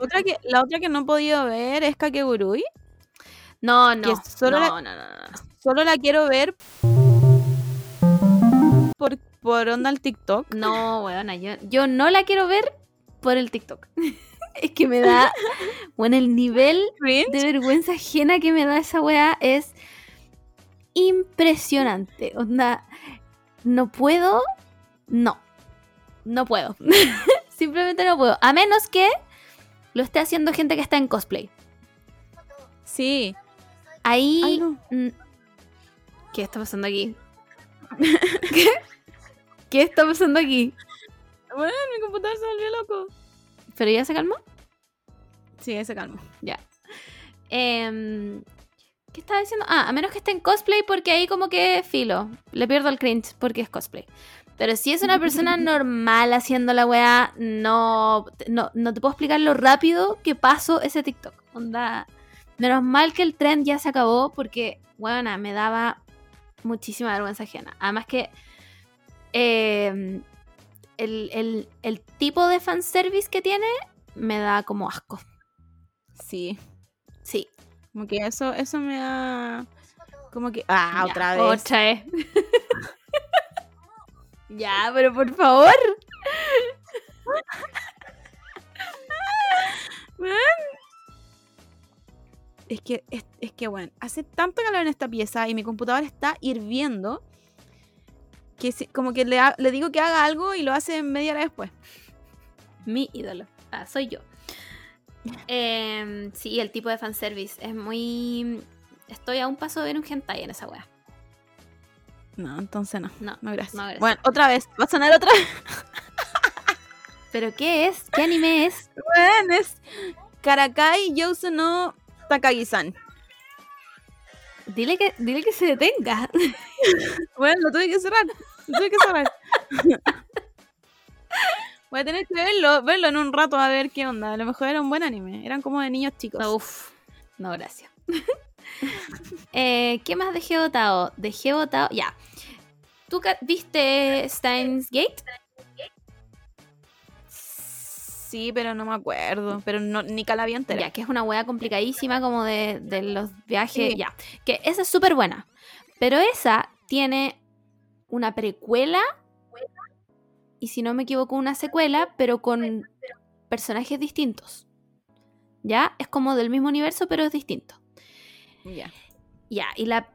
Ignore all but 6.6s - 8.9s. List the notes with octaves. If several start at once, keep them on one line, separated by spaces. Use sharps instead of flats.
A#2
C3
A#2
C3
F3
G3
A#3
C4
D#4
C3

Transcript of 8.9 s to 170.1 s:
por, por onda al TikTok. No, weona, yo, yo no la quiero ver por el TikTok. es que me da. Bueno, el nivel Cringe. de vergüenza ajena que me da esa weá es impresionante. Onda, no puedo. No. No puedo. Simplemente no puedo. A menos que lo esté haciendo gente que está en cosplay. Sí. Ahí. Ay, no. mm, ¿Qué está pasando aquí? ¿Qué? ¿Qué está pasando aquí? Bueno, mi computador se volvió loco. ¿Pero ya se calmó? Sí, ese calmo. Ya. Em, ¿Qué estaba diciendo? Ah, a menos que esté en cosplay porque ahí como que filo. Le pierdo el cringe porque es cosplay. Pero si es una persona normal haciendo la weá, no, no, no te puedo explicar lo rápido que pasó ese TikTok. Onda. Menos mal que el trend ya se acabó porque, weona, me daba muchísima vergüenza ajena. Además que em, el, el, el tipo de fanservice que tiene me da como asco. Sí. Sí. Como que eso, eso me da. Como que. Ah, Ya, otra vez. Otra vez. ya, pero por favor. Es que, es, es que, bueno, hace tanto calor en esta pieza y mi computador está hirviendo. Que si- como que le, ha- le digo que haga algo y lo hace media hora después. Mi ídolo. Ah, soy yo. Em, sí, el tipo de fanservice es muy. Estoy a un paso de ver un hentai en esa wea. No, entonces no. No, No, gracias. no, gracias. Bueno, otra vez. ¿Va a sonar otra vez? ¿Pero qué es? ¿Qué anime es? Bueno, es Karakai Yousu no Takagi-san. Dile que, dile que se detenga. Bueno, lo tuve que cerrar. Lo tuve que cerrar. Voy a tener que verlo, verlo en un rato a ver qué onda. A lo mejor era un buen anime. Eran como de niños chicos. Uf, no, gracias. Eh, ¿Qué más dejé votado? Dejé votado. Ya. ¿Tú ca- viste Steins Gate? Sí, pero no me acuerdo. Pero no, ni calabía entera. Ya, que es una wea complicadísima como de, de los viajes. Sí. Ya, que esa es súper buena. Pero esa tiene una precuela y si no me equivoco una secuela, pero con personajes distintos. ¿Ya? Es como del mismo universo, pero es distinto. Ya. Ya, y la